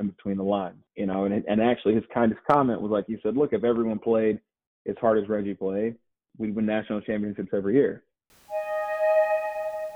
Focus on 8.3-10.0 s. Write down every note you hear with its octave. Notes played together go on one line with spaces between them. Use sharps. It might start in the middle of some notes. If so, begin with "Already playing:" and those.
D#5 G#5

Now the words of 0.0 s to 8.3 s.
in between the lines. You know, and and actually his kindest comment was like he said, look, if everyone played as hard as Reggie played, we'd win national championships every year.